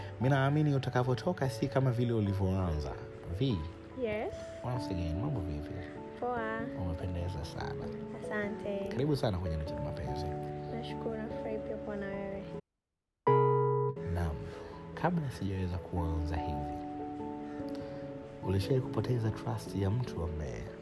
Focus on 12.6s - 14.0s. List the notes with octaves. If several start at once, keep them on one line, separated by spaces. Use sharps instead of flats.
C3 G#4 A#4 B5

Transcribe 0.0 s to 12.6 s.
Mi naamini utakavyotoka si kama vile ulivyoanza. V? Yes. once again mambo vipi? Poa, umependeza sana. Asante. karibu sana kwenye Nuchi na mapenzi Nashukuru, nafurahi pia kuwa na wewe.